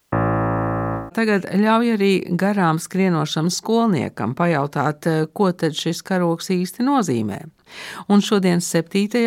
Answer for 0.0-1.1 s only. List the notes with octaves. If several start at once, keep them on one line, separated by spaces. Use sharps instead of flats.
A1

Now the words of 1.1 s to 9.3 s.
tagad ļauj arī garām skrienošam skolniekam pajautāt, ko tad šis karogs īsti nozīmē. Un šodien, 7.